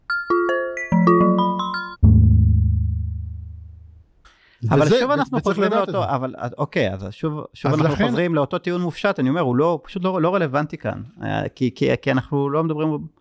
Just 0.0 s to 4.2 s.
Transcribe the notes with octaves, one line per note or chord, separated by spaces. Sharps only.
F6
F4
C5
B6
F3
F4
F#3
B5
C6
F6
D#2 G#2 A3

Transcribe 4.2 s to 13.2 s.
אבל וזה, שוב אנחנו חוזרים לאותו, אבל אוקיי, אז שוב, שוב אז אנחנו לכן... חוזרים לאותו טיעון מופשט, אני אומר, הוא לא, פשוט לא, לא רלוונטי כאן, אה, כי, כי, כי אנחנו לא מדברים...